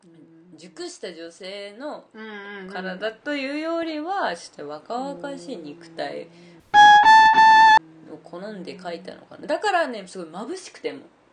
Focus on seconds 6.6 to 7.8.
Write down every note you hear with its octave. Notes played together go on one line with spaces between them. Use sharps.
G#5
A5
A5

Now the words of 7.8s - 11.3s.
を好んで描いたのかな。だからねすごい眩しくても。